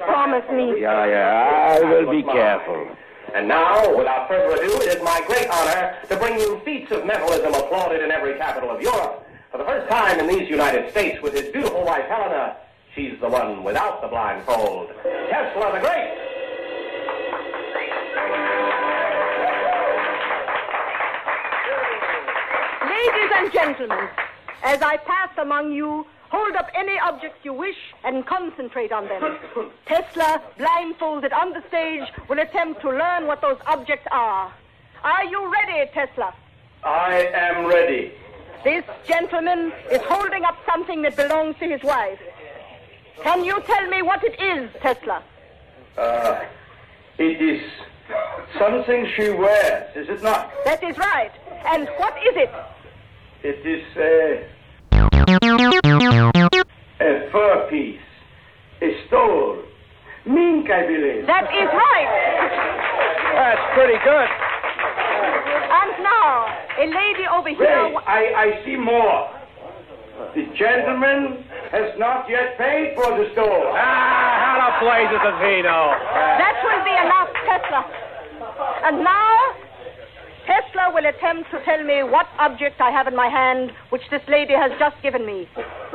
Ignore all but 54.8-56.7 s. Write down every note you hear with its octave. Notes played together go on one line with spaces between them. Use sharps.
G#1
C#2
F#3
A#3
B3
F#4
D3
B3
A#2
F3
F#4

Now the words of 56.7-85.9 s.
a fur piece, stole, mink, I believe. That is right. That's pretty good. And now, a lady over here. Wait, I, I see more. The gentleman has not yet paid for the stole. Ah, how the blazes does he know? That will be enough, Tesla. And now, Tesla will attempt to tell me what object I have in my hand, which this lady has just given me.